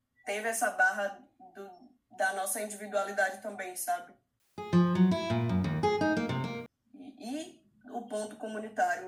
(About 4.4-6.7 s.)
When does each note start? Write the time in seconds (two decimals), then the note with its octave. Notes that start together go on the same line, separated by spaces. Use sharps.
4.58 G#4
4.73 F3
4.95 F#3
5.11 E4
5.30 A#2
5.49 F#2
5.64 D#2
5.83 G#4
6.01 D#4
6.17 A#3
6.29 C3
6.44 A#3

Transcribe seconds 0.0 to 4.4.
teve essa barra do, da nossa individualidade também, sabe?